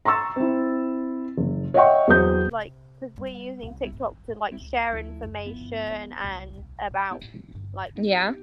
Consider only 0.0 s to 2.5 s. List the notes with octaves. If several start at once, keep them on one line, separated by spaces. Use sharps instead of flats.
A#5 C6 C#6 E6 A6
C4 E4
F#1
C#5 D#5 E5 F#5 G5 C#6
E2 F#3 C5 D#6 G6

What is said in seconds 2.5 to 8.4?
like because we're using TikTok to like share information and about like Yeah.